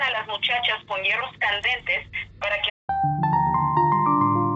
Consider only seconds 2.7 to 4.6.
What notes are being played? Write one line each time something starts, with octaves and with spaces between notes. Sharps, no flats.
D#2 G5
D3
F3 A5
D#2 A#5
D#2
C6
D3
F4 A#5
G3 C6
D4 D6
A2 C6
F4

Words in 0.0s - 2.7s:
a las muchachas con hierros candentes para que